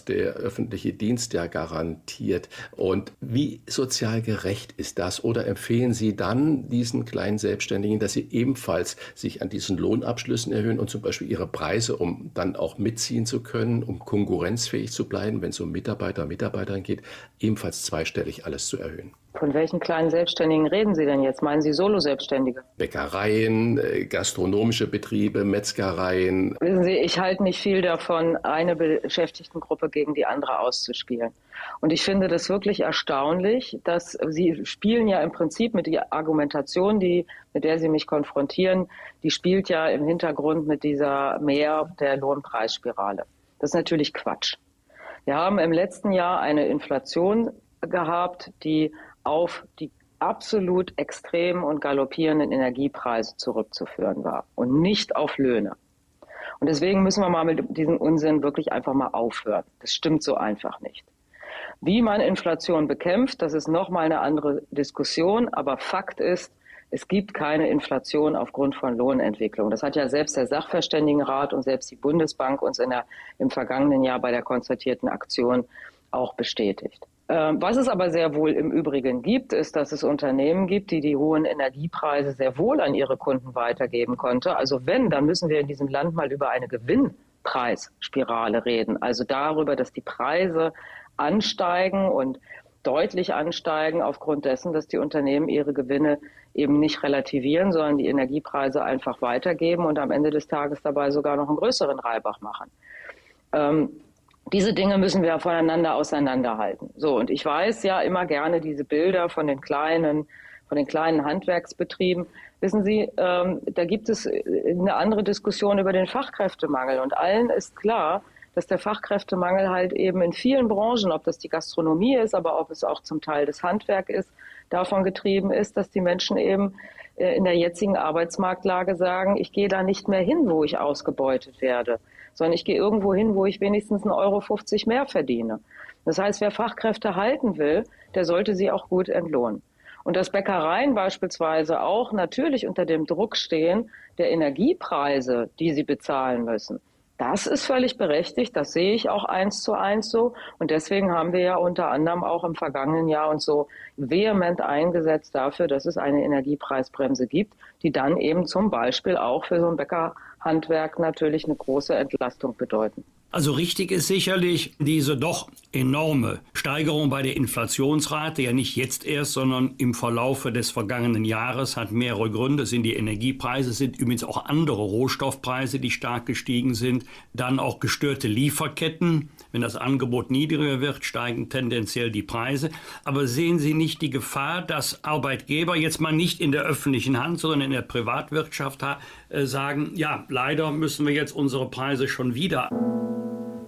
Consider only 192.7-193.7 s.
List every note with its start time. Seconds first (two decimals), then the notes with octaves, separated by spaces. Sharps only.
192.71 A#2 A3 B3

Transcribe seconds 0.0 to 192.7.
der öffentliche Dienst ja garantiert. Und wie sozial gerecht ist das? Oder empfehlen Sie dann diesen kleinen Selbstständigen, dass sie ebenfalls sich an diesen Lohnabschlüssen erhöhen und zum Beispiel ihre Preise, um dann auch mitziehen zu können, um konkurrenzfähig zu bleiben, wenn es um Mitarbeiter, Mitarbeitern geht, ebenfalls zweistellig alles zu erhöhen? Von welchen kleinen Selbstständigen reden Sie denn jetzt? Meinen Sie Solo-Selbstständige? Bäckereien, äh, gastronomische Betriebe, Metzgereien. Wissen Sie, ich halte nicht viel davon, eine Beschäftigtengruppe gegen die andere auszuspielen. Und ich finde das wirklich erstaunlich, dass Sie spielen ja im Prinzip mit der Argumentation, die, mit der Sie mich konfrontieren, die spielt ja im Hintergrund mit dieser Mehr der Lohnpreisspirale. Das ist natürlich Quatsch. Wir haben im letzten Jahr eine Inflation gehabt, die auf die absolut extremen und galoppierenden Energiepreise zurückzuführen war und nicht auf Löhne. Und deswegen müssen wir mal mit diesem Unsinn wirklich einfach mal aufhören. Das stimmt so einfach nicht. Wie man Inflation bekämpft, das ist nochmal eine andere Diskussion, aber Fakt ist, es gibt keine Inflation aufgrund von Lohnentwicklung. Das hat ja selbst der Sachverständigenrat und selbst die Bundesbank uns in der, im vergangenen Jahr bei der konzertierten Aktion auch bestätigt. Ähm, was es aber sehr wohl im Übrigen gibt, ist, dass es Unternehmen gibt, die die hohen Energiepreise sehr wohl an ihre Kunden weitergeben konnte. Also wenn, dann müssen wir in diesem Land mal über eine Gewinnpreisspirale reden. Also darüber, dass die Preise ansteigen und deutlich ansteigen aufgrund dessen, dass die Unternehmen ihre Gewinne eben nicht relativieren, sondern die Energiepreise einfach weitergeben und am Ende des Tages dabei sogar noch einen größeren Reibach machen. Ähm, diese Dinge müssen wir voneinander auseinanderhalten. So, und ich weiß ja immer gerne diese Bilder von den kleinen, von den kleinen Handwerksbetrieben. Wissen Sie, ähm, da gibt es eine andere Diskussion über den Fachkräftemangel. Und allen ist klar, dass der Fachkräftemangel halt eben in vielen Branchen, ob das die Gastronomie ist, aber ob es auch zum Teil das Handwerk ist, davon getrieben ist, dass die Menschen eben äh, in der jetzigen Arbeitsmarktlage sagen, ich gehe da nicht mehr hin, wo ich ausgebeutet werde sondern ich gehe irgendwo hin, wo ich wenigstens 1,50 Euro mehr verdiene. Das heißt, wer Fachkräfte halten will, der sollte sie auch gut entlohnen. Und dass Bäckereien beispielsweise auch natürlich unter dem Druck stehen der Energiepreise, die sie bezahlen müssen. Das ist völlig berechtigt, das sehe ich auch eins zu eins so. Und deswegen haben wir ja unter anderem auch im vergangenen Jahr uns so vehement eingesetzt dafür, dass es eine Energiepreisbremse gibt, die dann eben zum Beispiel auch für so einen Bäcker Handwerk natürlich eine große Entlastung bedeuten. Also richtig ist sicherlich diese doch enorme Steigerung bei der Inflationsrate, ja nicht jetzt erst, sondern im Verlaufe des vergangenen Jahres, hat mehrere Gründe. Es sind die Energiepreise, sind übrigens auch andere Rohstoffpreise, die stark gestiegen sind. Dann auch gestörte Lieferketten. Wenn das Angebot niedriger wird, steigen tendenziell die Preise. Aber sehen Sie nicht die Gefahr, dass Arbeitgeber jetzt mal nicht in der öffentlichen Hand, sondern in der Privatwirtschaft äh, sagen, ja, leider müssen wir jetzt unsere Preise schon wieder